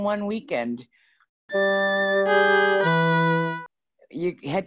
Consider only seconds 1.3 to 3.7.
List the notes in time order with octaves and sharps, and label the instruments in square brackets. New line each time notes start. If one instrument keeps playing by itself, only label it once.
[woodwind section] G3 D5 [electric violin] A6
[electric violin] G#4 G6
[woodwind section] E3 [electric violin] B4